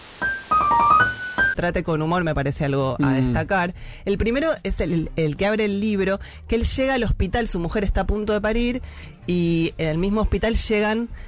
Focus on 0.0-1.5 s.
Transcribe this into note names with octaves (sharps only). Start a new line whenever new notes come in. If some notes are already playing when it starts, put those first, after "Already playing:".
G6
D#6
D6
A#5
D6
D#6
F#6
G6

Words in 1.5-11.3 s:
trate con humor me parece algo a Mm. destacar. El primero es el, el que abre el libro, que él llega al hospital, su mujer está a punto de parir, y en el mismo hospital llegan